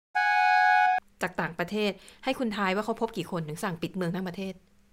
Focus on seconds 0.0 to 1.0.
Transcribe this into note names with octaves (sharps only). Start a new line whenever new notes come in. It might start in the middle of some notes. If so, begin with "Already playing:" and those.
F#5 G#5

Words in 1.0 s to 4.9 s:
จากต่างประเทศให้คุณทายว่าเขาพบกี่คนถึงสั่งปิดเมืองทั้งประเทศ